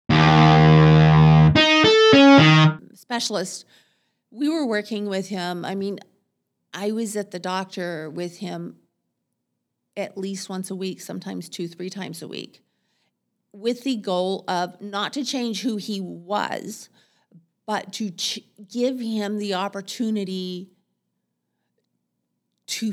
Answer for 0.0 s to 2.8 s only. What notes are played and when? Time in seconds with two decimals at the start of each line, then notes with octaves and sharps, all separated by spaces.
0.10 D#2
1.56 D#4
1.84 A4
2.13 C#4
2.38 D#3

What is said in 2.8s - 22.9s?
specialist. We were working with him. I mean, I was at the doctor with him at least once a week, sometimes two, three times a week, with the goal of not to change who he was, but to ch- give him the opportunity to